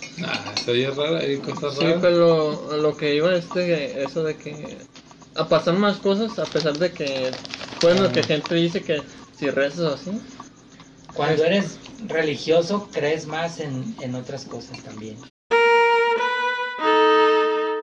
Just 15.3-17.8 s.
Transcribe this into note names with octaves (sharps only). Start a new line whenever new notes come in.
A#4
B4
D#4 A4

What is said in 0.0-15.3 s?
Ah, se oye raro, hay cosas Sí, raras. pero a lo que iba este, eso de que a pasar más cosas a pesar de que bueno Ah. que gente dice que si rezas o así. Cuando eres religioso, crees más en, en otras cosas también.